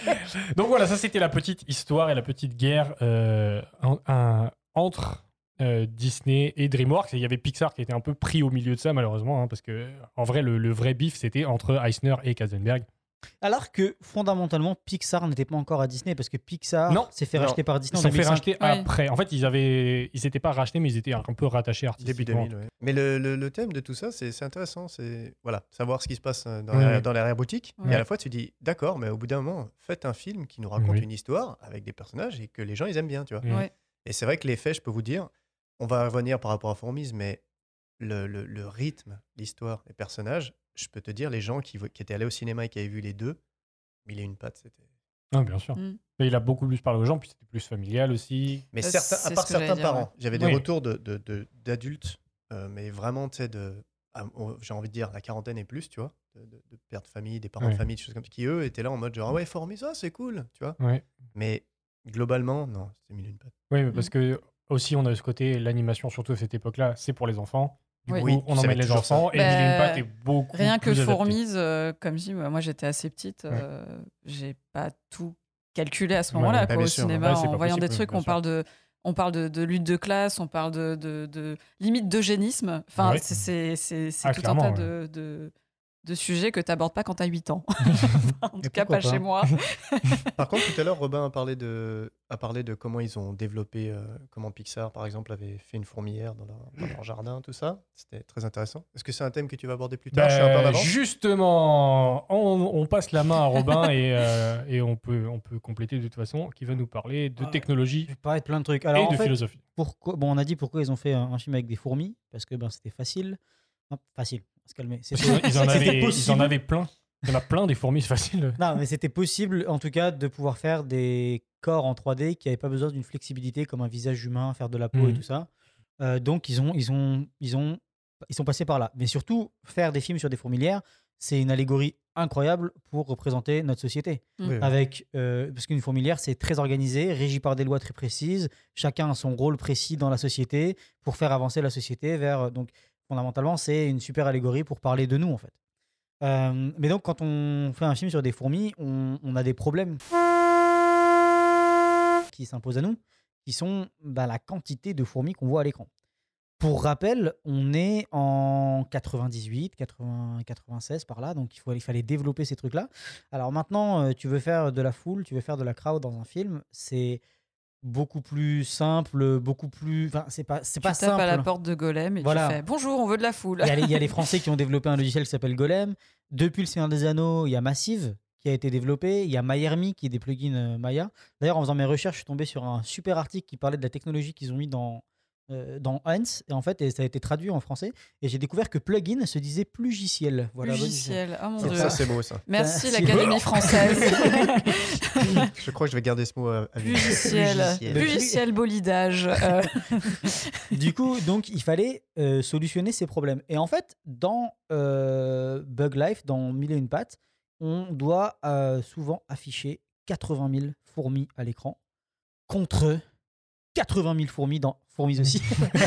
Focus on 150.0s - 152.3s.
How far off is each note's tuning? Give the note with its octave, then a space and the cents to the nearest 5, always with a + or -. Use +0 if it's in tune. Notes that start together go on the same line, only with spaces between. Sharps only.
F4 -20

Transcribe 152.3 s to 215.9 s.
qui s'imposent à nous, qui sont bah, la quantité de fourmis qu'on voit à l'écran. Pour rappel, on est en 98, 80, 96 par là, donc il, il fallait développer ces trucs-là. Alors maintenant, euh, tu veux faire de la foule, tu veux faire de la crowd dans un film, c'est beaucoup plus simple, beaucoup plus. Enfin, c'est pas, c'est Tu pas tapes simple. à la porte de Golem et Voilà. tu fais Bonjour, on veut de la foule. Il y, a les, il y a les Français qui ont développé un logiciel qui s'appelle Golem. Depuis le Seigneur des Anneaux, il y a Massive qui a été développé. Il y a MyArmy qui est des plugins euh, Maya. D'ailleurs, en faisant mes recherches, je suis tombé sur un super article qui parlait de la technologie qu'ils ont mis dans, euh, dans Hans. Et en fait, et ça a été traduit en français. Et j'ai découvert que plugin se disait plugiciel. Voilà, bonne Logiciel. Oh mon Ça, dieu. ça, c'est beau, ça. Merci C'est l'Académie française. Je crois que je vais garder ce mot à, à vie. Logiciel. Logiciel. Logiciel bolidage. Euh, du coup, donc, il fallait euh, solutionner ces problèmes. Et en fait, dans euh, Bug Life, dans Mille et une pattes, on doit euh, souvent afficher 80 000 fourmis à l'écran contre 80 000 fourmis dans Fourmis aussi.